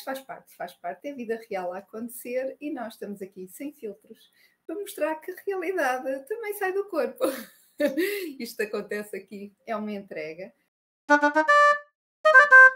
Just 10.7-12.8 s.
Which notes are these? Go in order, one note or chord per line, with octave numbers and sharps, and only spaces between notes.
D4
D4
D#4
D5
D#5
C5
D5
C5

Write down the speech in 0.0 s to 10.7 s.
faz parte, faz parte, é vida real a acontecer e nós estamos aqui sem filtros para mostrar que a realidade também sai do corpo. Isto acontece aqui, é uma entrega,